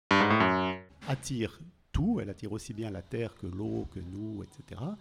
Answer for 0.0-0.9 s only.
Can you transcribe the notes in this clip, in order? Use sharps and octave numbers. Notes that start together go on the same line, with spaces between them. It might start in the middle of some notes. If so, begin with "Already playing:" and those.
G2
G#2
A2
F#2